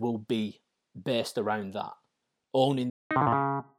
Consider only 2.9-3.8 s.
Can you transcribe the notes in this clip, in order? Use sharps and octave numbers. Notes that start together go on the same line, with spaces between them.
D#4
C3
D3
A#2
C#3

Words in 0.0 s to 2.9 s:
will be based around that owning